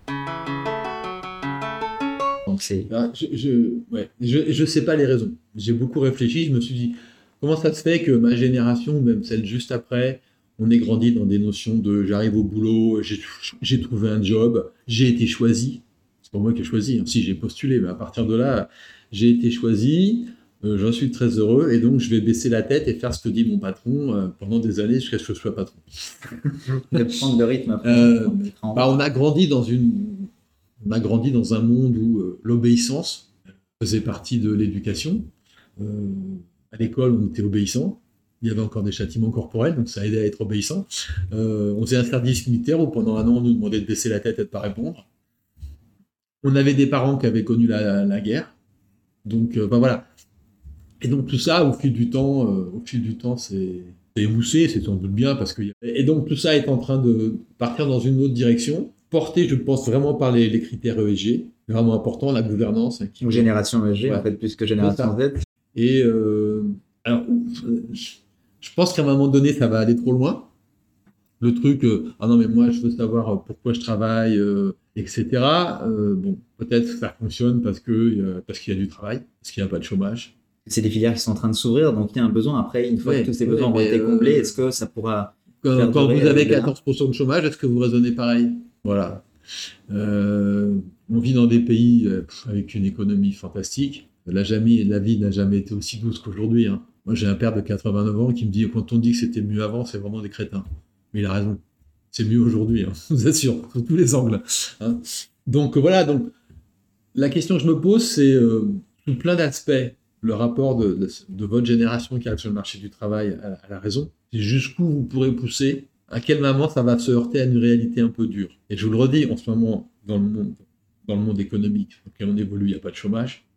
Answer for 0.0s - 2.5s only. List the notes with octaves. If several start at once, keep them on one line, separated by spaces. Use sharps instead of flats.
C#3
E3
C#3
A3
F#4
F#3
F#3
C#3
A3
A4
C#4
C#5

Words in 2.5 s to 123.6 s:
Donc c'est Ah, Je, je, ouais, je, je sais pas les raisons. J'ai beaucoup réfléchi. Je me suis dit, comment ça se fait que ma génération, même celle juste après, on ait grandi dans des notions de j'arrive au boulot, j'ai trouvé un job, j'ai été choisi? C'est pas moi qui ai choisi. hein. Si j'ai postulé, mais à partir de là, j'ai été choisi. euh, J'en suis très heureux et donc je vais baisser la tête et faire ce que dit mon patron euh, pendant des années jusqu'à ce que je sois patron. de prendre le rythme. après, Euh, Bah, on a grandi dans une, on a grandi dans un monde où l'obéissance faisait partie de l'éducation. À l'école, on était obéissant. Il y avait encore des châtiments corporels, donc ça aidait à être obéissant. Euh, on faisait un service militaire où pendant un an, on nous demandait de baisser la tête et de pas répondre. On avait des parents qui avaient connu la, la guerre, donc euh, bah voilà. Et donc tout ça, au fil du temps, euh, au fil du temps, c'est émoussé, c'est sans doute bien parce que et donc tout ça est en train de partir dans une autre direction, porté, je pense vraiment par les, les critères ESG, vraiment important, la gouvernance. hein, qui- Ou génération ESG, Ouais. en fait, plus que génération Z. Et euh, alors, je- pense qu'à un moment donné, ça va aller trop loin. Le truc, euh, ah non mais moi je veux savoir euh, pourquoi je travaille, euh, etc. Bon, peut-être que ça fonctionne parce qu'il y a du travail, parce qu'il n'y a pas de chômage. C'est des filières qui sont en train de s'ouvrir, donc il y a un besoin. Après, une fois Ouais, que tous ces ouais, besoins mais, été comblés, est-ce que ça pourra Quand, vous avez euh, bien. 14% de chômage, est-ce que vous raisonnez pareil? Voilà. On vit dans des pays avec une économie fantastique. La, vie n'a jamais été aussi douce qu'aujourd'hui. hein. Moi, j'ai un père de 89 ans qui me dit quand on dit que c'était mieux avant, c'est vraiment des crétins. Mais il a raison. C'est mieux aujourd'hui, hein, je vous assure, sous tous les angles. hein. Donc voilà. Donc la question que je me pose, c'est euh, sous plein d'aspects le rapport de, de- votre génération qui arrive sur le marché du travail à, la raison. C'est jusqu'où vous pourrez pousser, à quel moment ça va se heurter à une réalité un peu dure. Et je vous le redis, en ce moment, dans le monde, économique on évolue, il n'y a pas de chômage.